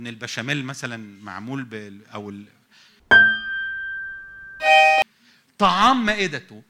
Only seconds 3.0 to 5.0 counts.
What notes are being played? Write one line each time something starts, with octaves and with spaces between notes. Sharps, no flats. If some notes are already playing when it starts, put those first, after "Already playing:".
G6
D#5 G5